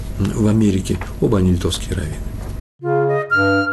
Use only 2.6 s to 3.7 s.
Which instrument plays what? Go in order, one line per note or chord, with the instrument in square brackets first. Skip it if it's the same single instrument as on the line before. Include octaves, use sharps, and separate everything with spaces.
[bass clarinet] C#3 [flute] F4
[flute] D#5
[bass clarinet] G2 [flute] F6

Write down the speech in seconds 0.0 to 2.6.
в Америке, оба они литовские раввины.